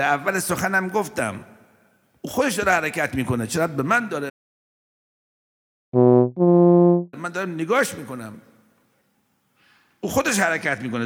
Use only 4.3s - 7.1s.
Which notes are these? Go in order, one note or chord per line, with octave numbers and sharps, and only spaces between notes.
B2
F3